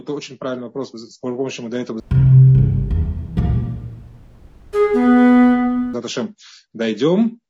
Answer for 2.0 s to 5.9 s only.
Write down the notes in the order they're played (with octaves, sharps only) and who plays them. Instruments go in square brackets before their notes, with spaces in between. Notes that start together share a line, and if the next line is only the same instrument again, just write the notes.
[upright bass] C3 F3
G1 G2
E2
A#2 A#3
[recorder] G#4
B3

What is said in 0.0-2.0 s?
это очень правильный вопрос, с помощью мы до этого,